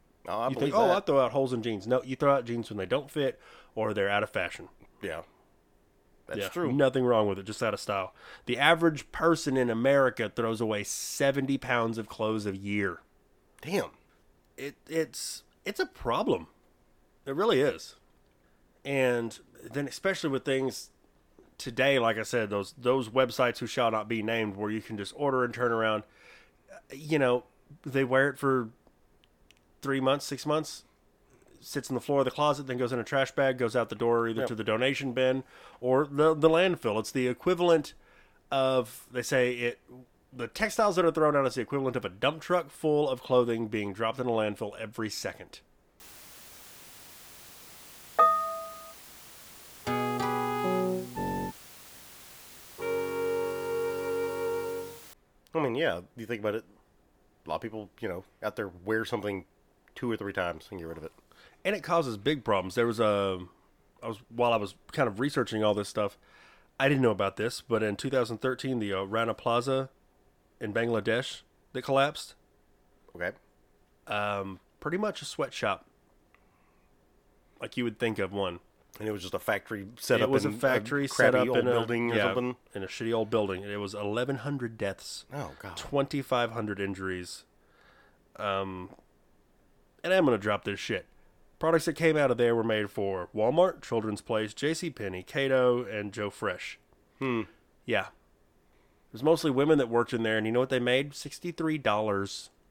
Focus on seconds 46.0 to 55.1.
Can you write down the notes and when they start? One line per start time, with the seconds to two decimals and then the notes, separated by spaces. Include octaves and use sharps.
48.19 E5 D#6
49.87 B2 G#4
50.19 G4 G#4 B4
50.64 F#3
51.16 F#1 A5
52.79 F#2 C#3 A#4